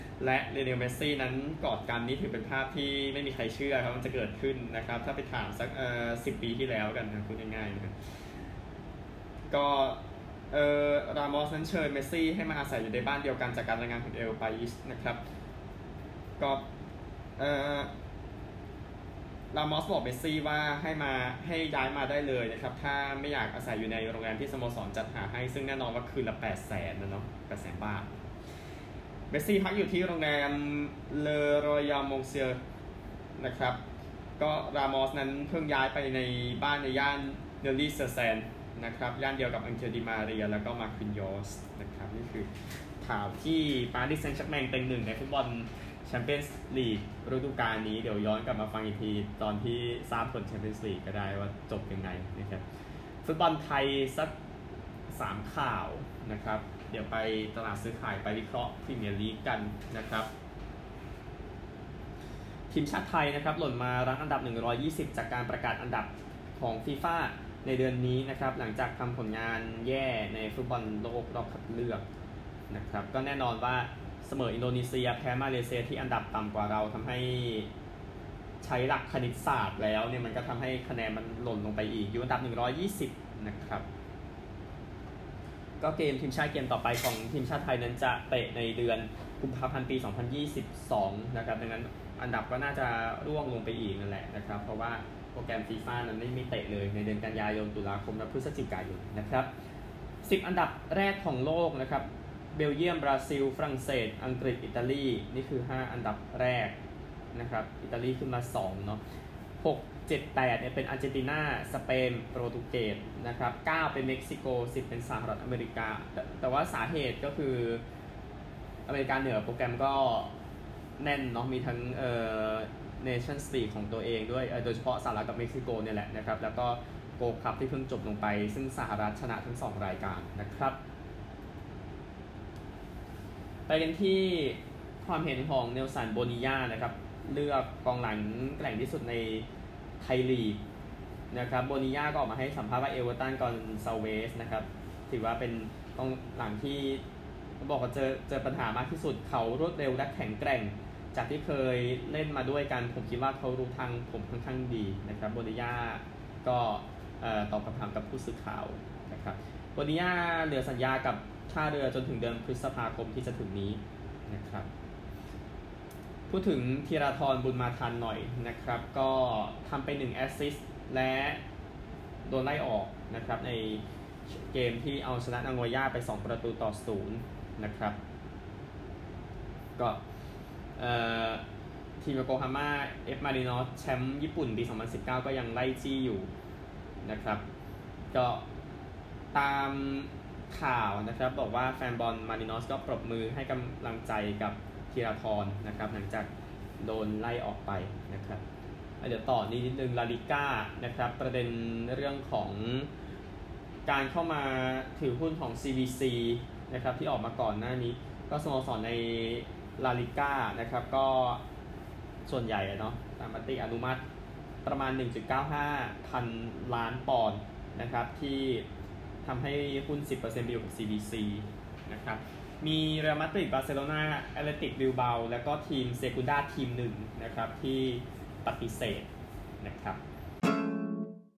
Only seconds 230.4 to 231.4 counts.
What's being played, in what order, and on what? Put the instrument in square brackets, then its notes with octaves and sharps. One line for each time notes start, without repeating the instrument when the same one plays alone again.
[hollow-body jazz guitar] F3 G#3 A3 C#4 E5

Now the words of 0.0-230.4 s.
และลิโอเนลเมสซี่นั้นกอดกันนี่ถือเป็นภาพที่ไม่มีใครเชื่อครับมันจะเกิดขึ้นนะครับ ถ้าไปถามสักเอ่อสิบปีที่แล้วกันนะพูดง่ายๆนะครับก็เอ่อรามอสนั้นเชิญเมสซี่ให้มาอาศัยอยู่ในบ้านเดียวกันจากการรายงานของเอลปาอิสนะครับก็เอ่อรามอสบอกเมสซี่ว่าให้มาให้ย้ายมาได้เลยนะครับ ถ้าไม่อยากอาศัยอยู่ในโรงแรมที่สโมสรจัดหาให้ ซึ่งแน่นอนว่าคืนละแปดแสนนะเนาะแปดแสนบาทเมสซี่พักอยู่ที่โรงแรมเลอรอยัลมงโซนะครับก็รามอสนั้นเพิ่งย้ายไปในบ้านในย่านเนยยี่ซูร์แซนนะครับย่านเดียวกับอังเคลดิมาเรีย แล้วก็มาร์ควินญอสนะครับนี่คือข่าวที่ปารีสแซงต์แชร์แมงเป็นหนึ่งในฟุตบอลแชมเปี้ยนส์ลีกฤดูกาลนี้เดี๋ยวย้อนกลับมาฟังอีกทีตอนที่ทราบผลแชมเปี้ยนส์ลีกก็ได้ว่าจบยังไงนะครับฟุตบอลไทยสักสามข่าวนะครับเดี๋ยวไปตลาดซื้อขายไปวิเคราะห์พรีเมียร์ลีกกันนะครับทีมชาติไทยนะครับหล่นมารั้งอันดับ 120 จากการประกาศอันดับ ของฟีฟ่าในเดือนนี้นะครับหลังจากทำผลงานแย่ในฟุตบอลโลกรอบคัดเลือกนะครับก็แน่นอนว่าเสมออินโดนีเซียแพ้มาเลเซียที่อันดับต่ำกว่าเราทำให้ใช้หลักคณิตศาสตร์แล้วเนี่ยมันก็ทำให้คะแนนมันหล่นลงไปอีกอยู่อันดับ 120 นะครับ ก็เกมทีมชาติเกมต่อไปของทีมชาติไทยนั้นจะเตะในเดือนกุมภาพันธ์ปี 2022 นะครับดังนั้น อันดับก็น่าจะร่วงลงไปอีกนั่นแหละนะครับ เพราะว่าโปรแกรมฟีฟ่านั้นไม่มีเตะเลยในเดือนกันยายนตุลาคมและพฤศจิกายนนะครับ 10 อันดับแรกของโลกนะครับ เบลเยียม บราซิล ฝรั่งเศส อังกฤษ อิตาลี นี่คือ 5 อันดับแรก นะครับ อิตาลีขึ้นมา2เนาะ 6 7 8เนี่ยเป็นอาร์เจนตินา สเปน โปรตุเกส นะครับ9เป็นเม็กซิโก 10 เป็นสหรัฐอเมริกา แต่แต่ว่าสาเหตุก็คือ อเมริกาเหนือโปรแกรมก็แน่นเนาะ มีทั้งเอ่อเนชั่นส์ลีกของตัวเองด้วยโดยเฉพาะสหรัฐกับเม็กซิโกเนี่ยแหละนะครับ แล้วก็ โกลคัพที่เพิ่งจบลงไป ซึ่งสหรัฐชนะทั้ง 2 รายการนะครับ ไปกันที่ความเห็นของเนลสันโบนิยานะครับเลือกกองหลังแกร่งที่สุดในไทยลีกนะครับโบนิยาก็ออกมาให้สัมภาษณ์ว่าเอเวอร์ตันกอนซาเวสนะครับถือว่าเป็นกองหลังที่บอกว่าเจอเจอปัญหามากที่สุดเขารวดเร็วและแข็งแกร่งจากที่เคยเล่นมาด้วยกัน ผมคิดว่าเขารู้ทางผมค่อนข้างดีนะครับโบนิยาก็ตอบคำถามกับผู้สื่อข่าวนะครับโบนิยาเหลือสัญญากับท่าเรือจนถึงเดือนพฤษภาคมที่จะถึงนี้นะครับพูดถึงธีราธรบุญมาทันหน่อยนะครับ ก็ ทำไป1แอสซิส และโดนไล่ออกนะครับใน เกมที่เอาชนะนางโอย่าไป 2 ประตูต่อศูนย์ นะครับก็ทีมโกฮาม่าเอฟมารินอสแชมป์ญี่ปุ่นปี 2019 ก็ยังไล่จี้อยู่ นะครับก็ตามข่าวนะครับ บอกว่าแฟนบอลมารินอสก็ปรบมือให้กำลังใจกับธีราธรนะครับ หลังจากโดนไล่ออกไปนะครับเดี๋ยวต่อนี้นิดนึงลาลิก้านะครับ ประเด็นเรื่องของการเข้ามา ถือหุ้นของ CVC นะครับที่ออกมาก่อนหน้านี้ก็สโมสรในลาลิก้านะครับก็ส่วนใหญ่เนาะตามมติอนุมัติประมาณ 1.95 พัน ล้านปอนด์นะครับที่ทำให้ หุ้น 10%ไปอยู่กับ CVC นะครับมีเรอัลมาดริดบาร์เซโลนาแอตเลติกบิลเบาแล้วก็ทีมแล้วก็ทีมเซกุนดาทีมหนึ่งนะครับที่ปฏิเสธนะครับ